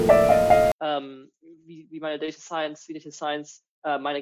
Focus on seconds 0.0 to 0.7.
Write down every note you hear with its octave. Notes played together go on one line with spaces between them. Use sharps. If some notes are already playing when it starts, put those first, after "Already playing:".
Already playing: A2 F3 A#3
D5 E5
D#5 F5
D#5 F5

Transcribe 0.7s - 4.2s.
ähm, wie, wie meine Data Science, wie Data Science äh, meine